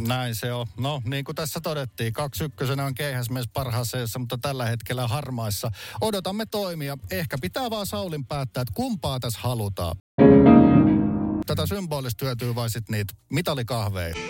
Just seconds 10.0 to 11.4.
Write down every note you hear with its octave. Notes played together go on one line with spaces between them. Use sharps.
F1 D#2 C#3 G#3 C#4
A#3 D#4
G#1 G#2 D#3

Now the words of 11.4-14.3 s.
Tätä symbolista hyötyy vai sitten niitä mitalikahveja.